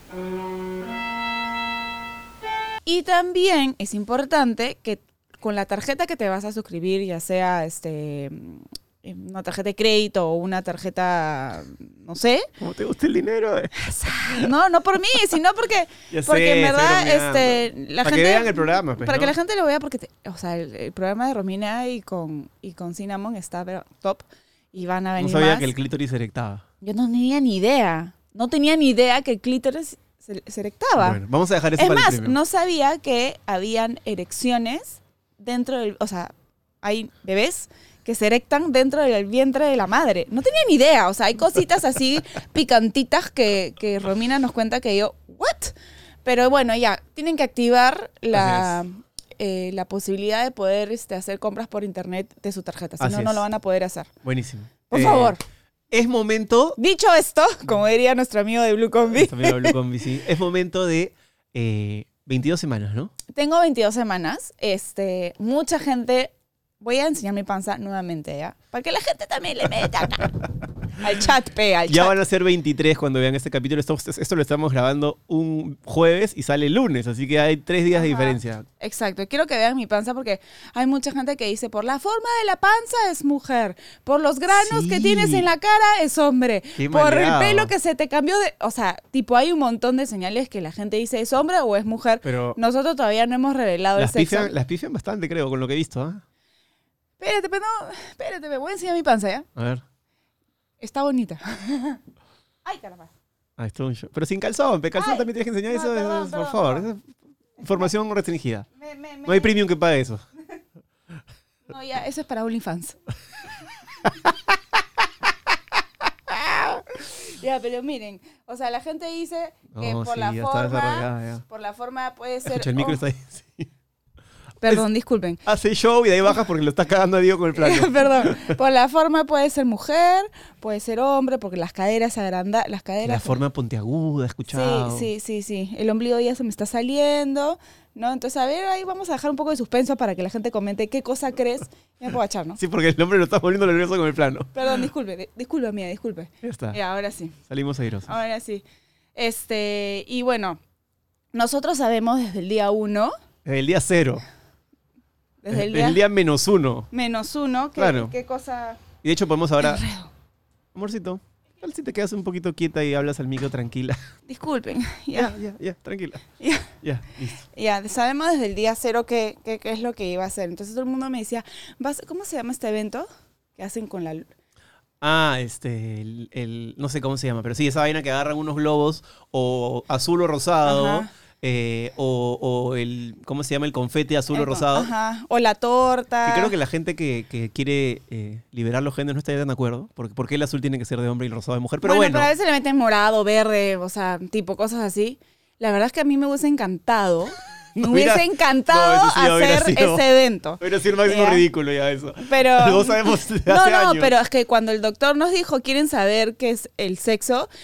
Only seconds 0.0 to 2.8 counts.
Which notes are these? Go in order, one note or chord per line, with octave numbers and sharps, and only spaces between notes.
F#3
A#3 E5
A4 G5